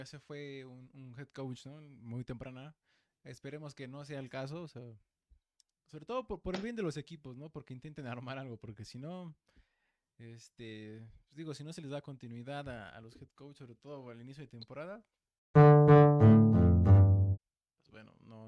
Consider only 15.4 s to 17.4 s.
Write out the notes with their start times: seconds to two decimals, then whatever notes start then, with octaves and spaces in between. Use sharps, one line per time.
15.56 D3
15.88 D3
16.20 A2
16.53 F2
16.86 G2